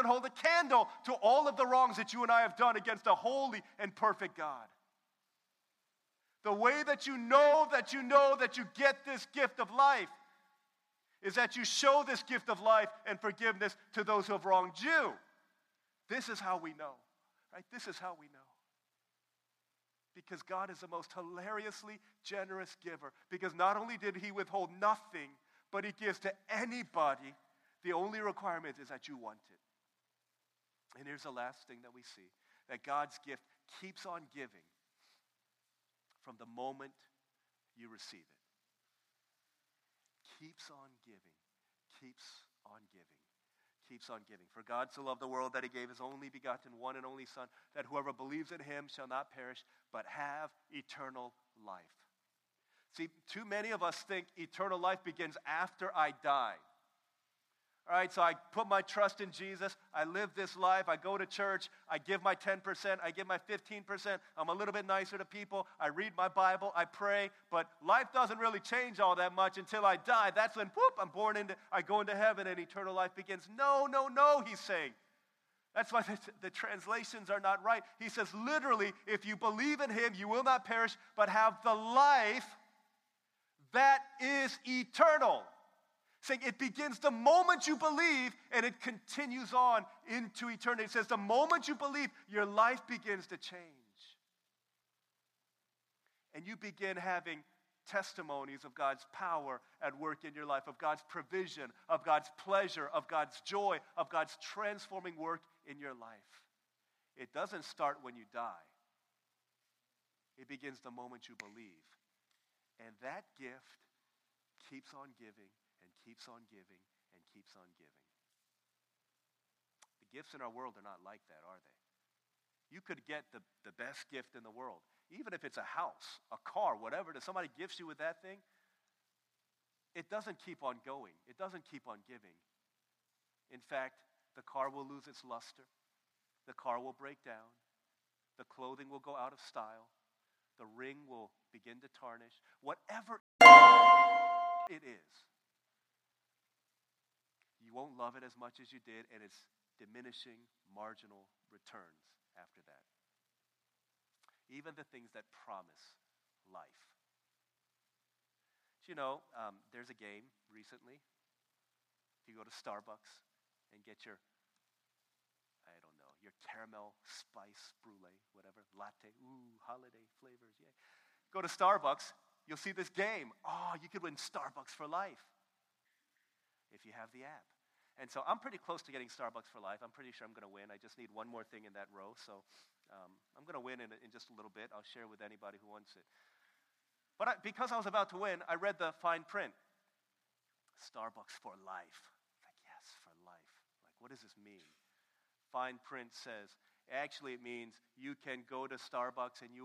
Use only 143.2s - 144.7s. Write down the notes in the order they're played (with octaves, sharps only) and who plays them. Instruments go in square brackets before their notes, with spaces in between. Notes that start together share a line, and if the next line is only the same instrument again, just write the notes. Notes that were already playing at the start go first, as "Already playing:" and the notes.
[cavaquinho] F5 C6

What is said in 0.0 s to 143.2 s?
hold a candle to all of the wrongs that you and I have done against a holy and perfect God. The way that you know that you know that you get this gift of life is that you show this gift of life and forgiveness to those who have wronged you. This is how we know, right? This is how we know. Because God is the most hilariously generous giver. Because not only did He withhold nothing but he gives to anybody. The only requirement is that you want it. And here's the last thing that we see that God's gift keeps on giving from the moment you receive it. Keeps on giving, keeps on giving, keeps on giving. For God so loved the world that he gave his only begotten one and only Son, that whoever believes in him shall not perish, but have eternal life. See, too many of us think eternal life begins after I die. All right, so I put my trust in Jesus. I live this life. I go to church. I give my 10%. I give my 15%. I'm a little bit nicer to people. I read my Bible. I pray. But life doesn't really change all that much until I die. That's when, whoop, I'm born into, I go into heaven and eternal life begins. No, no, no, he's saying. That's why the, the, translations are not right. He says, literally, if you believe in him, you will not perish, but have the life that is eternal. Saying it begins the moment you believe and it continues on into eternity. It says the moment you believe, your life begins to change. And you begin having testimonies of God's power at work in your life, of God's provision, of God's pleasure, of God's joy, of God's transforming work in your life. It doesn't start when you die, it begins the moment you believe. And that gift keeps on giving and keeps on giving and keeps on giving. The gifts in our world are not like that, are they? You could get the, the best gift in the world, even if it's a house, a car, whatever, if somebody gifts you with that thing, it doesn't keep on going. It doesn't keep on giving. In fact, the car will lose its luster. The car will break down. The clothing will go out of style. The ring will begin to tarnish, whatever